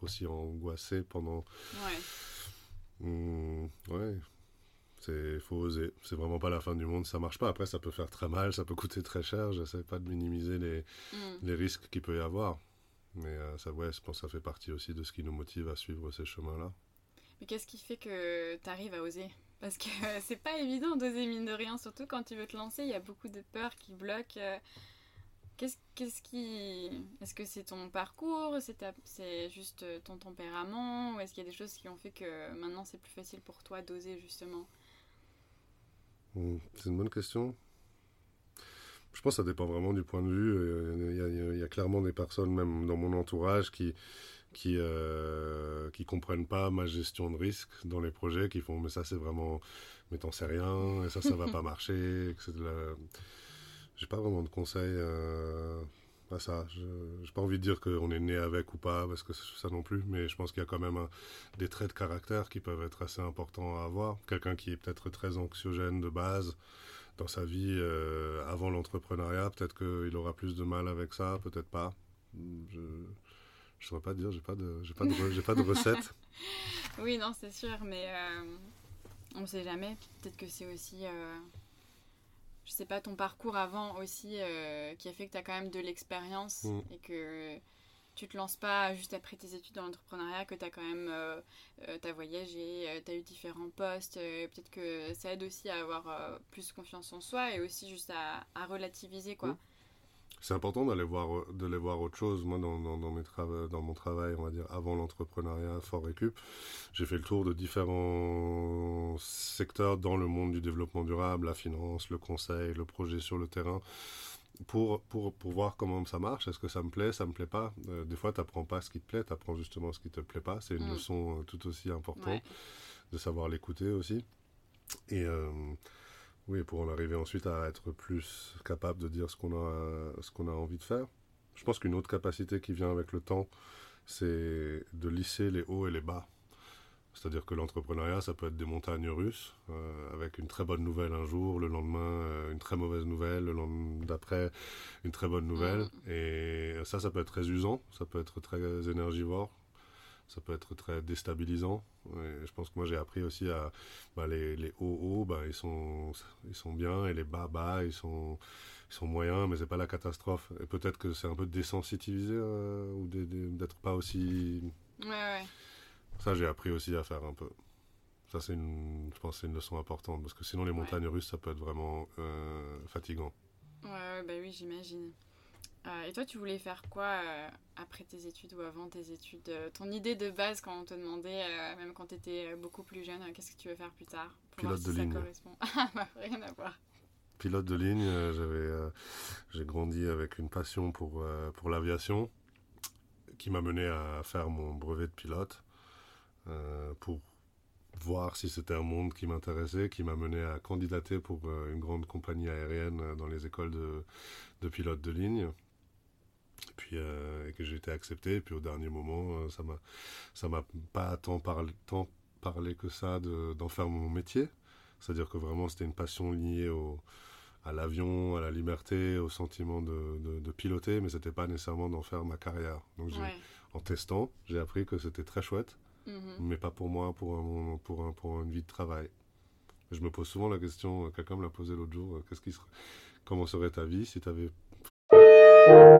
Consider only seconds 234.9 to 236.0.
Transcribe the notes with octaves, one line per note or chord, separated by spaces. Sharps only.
A4 D#5
D#3 F4